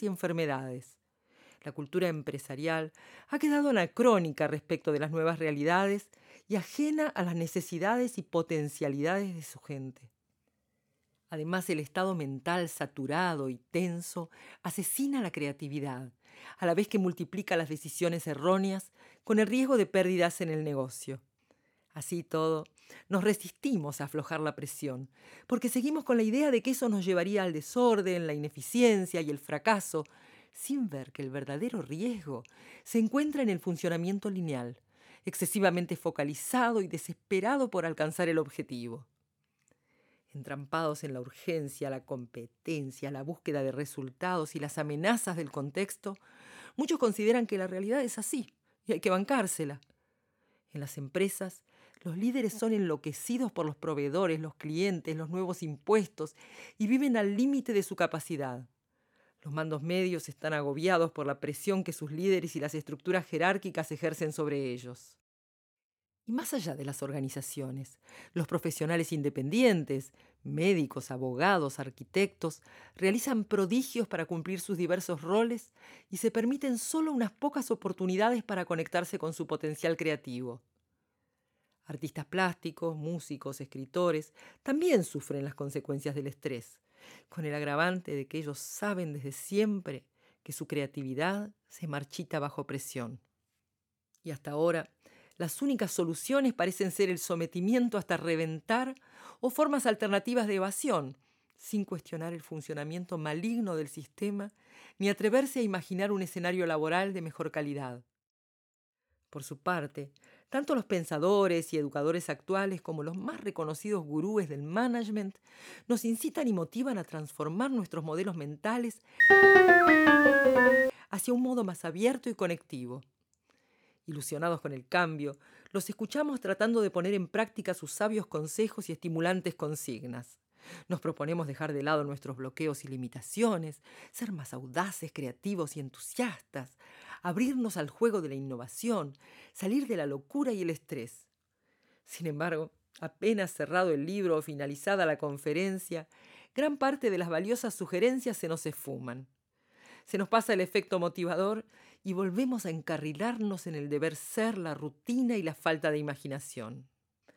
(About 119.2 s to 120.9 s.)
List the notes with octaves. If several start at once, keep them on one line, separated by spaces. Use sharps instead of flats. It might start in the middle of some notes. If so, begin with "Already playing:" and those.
Already playing: A#6
G4
G4
F#4
F4 A6
E6
D#4 B6
A#6
D4 G#6
A6
C#4
G#6
C4
B3 A6
C4 A#6